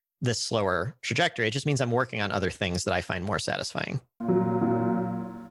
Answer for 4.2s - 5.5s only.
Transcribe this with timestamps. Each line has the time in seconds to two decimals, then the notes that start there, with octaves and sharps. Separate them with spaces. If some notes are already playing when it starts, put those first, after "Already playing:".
Already playing: A#2
4.28 F#3
4.61 A#2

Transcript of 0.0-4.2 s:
this slower trajectory. It just means I'm working on other things that I find more satisfying.